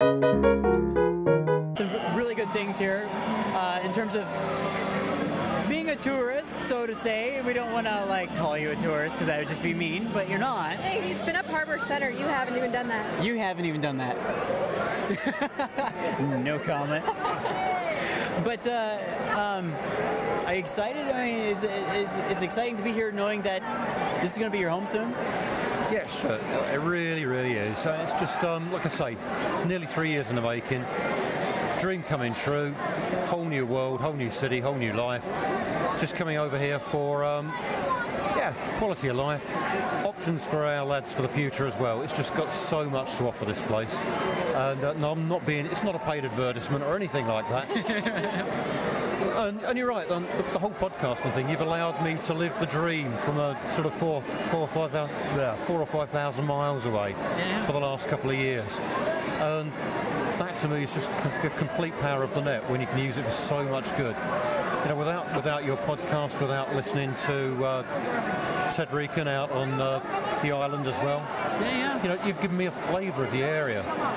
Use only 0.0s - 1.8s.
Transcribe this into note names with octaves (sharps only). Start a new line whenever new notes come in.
C#3 B4 D#5
B4 D#5
C#2
A#4 C#5
F3 F#4 A#4
F3 G#4 B4
D#3 A#4 C#5
G#4 B4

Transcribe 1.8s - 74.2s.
some really good things here uh, in terms of being a tourist, so to say. We don't want to like call you a tourist because that would just be mean, but you're not. Hey, you spin up Harbour Centre. You haven't even done that. You haven't even done that. no comment. But uh, um, are you excited? I mean, is, is it's exciting to be here, knowing that this is going to be your home soon. Yes, uh, it really, really is. It's just, um, like I say, nearly three years in the making. Dream coming true. Whole new world, whole new city, whole new life. Just coming over here for, um, yeah, quality of life. Options for our lads for the future as well. It's just got so much to offer this place. And uh, no, I'm not being, it's not a paid advertisement or anything like that. And, and you're right, um, the, the whole podcasting thing, you've allowed me to live the dream from a sort of four, four, five, yeah, four or five thousand miles away for the last couple of years. And that to me is just the complete power of the net when you can use it for so much good. You know, without without your podcast, without listening to uh, Ted Rican out on uh, the island as well. Yeah, yeah. You know, you've given me a flavour of the area.